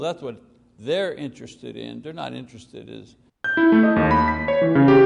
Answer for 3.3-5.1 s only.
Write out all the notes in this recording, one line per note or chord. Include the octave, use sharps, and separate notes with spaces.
G6
E4
A3
D#5
D#2
B5
B6
C#5
E3
C#3
G4